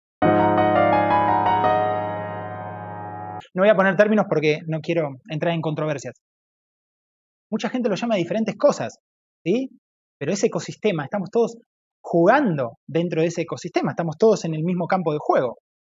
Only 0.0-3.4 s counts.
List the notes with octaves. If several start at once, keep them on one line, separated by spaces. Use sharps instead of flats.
G#2 F3 D#5 F#5
F#5 A#5
D#5 F#5
D5 F5
F5 G#5
G#5 B5
F#5 A#5
F#5 A#5
D#5 F#5